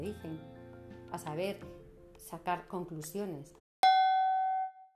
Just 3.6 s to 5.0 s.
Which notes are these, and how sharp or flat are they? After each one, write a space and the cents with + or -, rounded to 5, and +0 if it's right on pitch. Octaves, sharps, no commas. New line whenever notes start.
F#5 +40